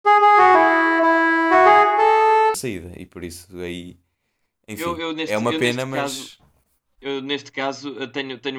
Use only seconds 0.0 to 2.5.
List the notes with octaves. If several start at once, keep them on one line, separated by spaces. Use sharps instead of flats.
G#4
G#4
F#4
E4
E4
F#4
G#4
A4